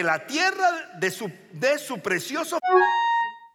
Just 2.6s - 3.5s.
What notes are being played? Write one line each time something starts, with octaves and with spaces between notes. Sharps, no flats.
F#5
F#4
G#5
A#5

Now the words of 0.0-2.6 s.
la tierra de su, dé su precioso